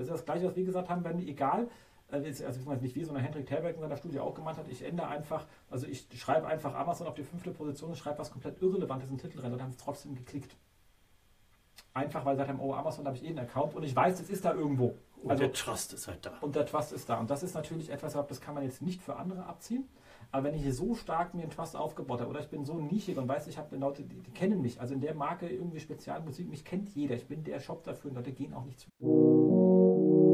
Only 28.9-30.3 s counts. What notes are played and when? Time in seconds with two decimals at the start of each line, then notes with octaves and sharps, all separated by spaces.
29.01 B2 D#3
29.47 F#3 A#3
29.94 D#3 F#3